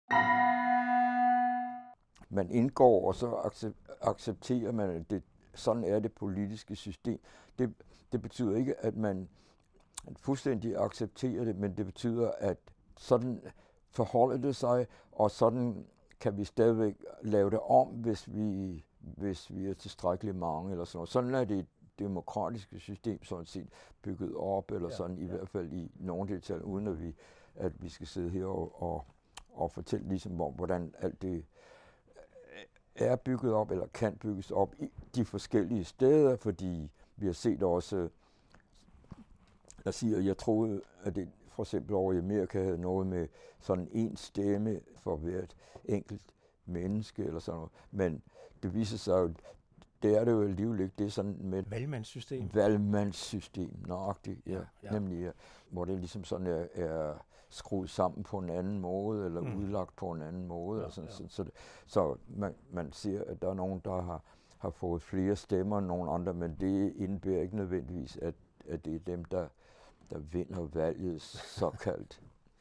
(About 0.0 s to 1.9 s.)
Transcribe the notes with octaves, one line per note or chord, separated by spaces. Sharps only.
B3 F5 F#5 B5 A#6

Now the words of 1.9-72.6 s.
man indgår, og så accepterer man, at det, sådan er det politiske system. Det, det betyder ikke, at man fuldstændig accepterer det, men det betyder, at sådan forholder det sig, og sådan kan vi stadigvæk lave det om, hvis vi, hvis vi er tilstrækkeligt mange eller sådan noget. Sådan er det demokratiske system sådan set bygget op, eller Ja, ja, sådan i ja. hvert fald i nogle detaljer, uden at vi, at vi skal sidde her og, og, og fortælle ligesom om, hvordan alt det er bygget op, eller kan bygges op i de forskellige steder, fordi vi har set også, der siger, jeg troede, at det for eksempel over i Amerika havde noget med sådan en stemme for hvert enkelt menneske, eller sådan noget. Men det viser sig jo, det er det jo alligevel ikke. Det er sådan med et Valgmandssystem. valgmandssystem, nøjagtigt, ja, Ja, ja. nemlig, ja, hvor det ligesom sådan er, er skruet sammen på en anden måde, eller Mm. udlagt på en anden måde. Ja, Ja, sådan, ja. Så, så, det- så man, man ser, at der er nogen, der har, har fået flere stemmer end nogen andre, men det indebærer ikke nødvendigvis, at, at det er dem, der, der vinder valget såkaldt.